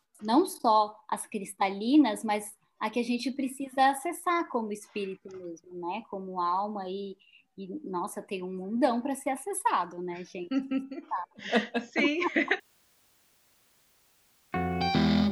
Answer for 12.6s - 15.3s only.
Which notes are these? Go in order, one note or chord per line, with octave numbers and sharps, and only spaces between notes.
F2 F#4
G5
E2 G#3 G4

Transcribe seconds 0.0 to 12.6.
Não só as cristalinas, mas a que a gente precisa acessar como espírito mesmo, né? Como alma e e, nossa, tem um mundão para ser acessado, né, gente? Sim,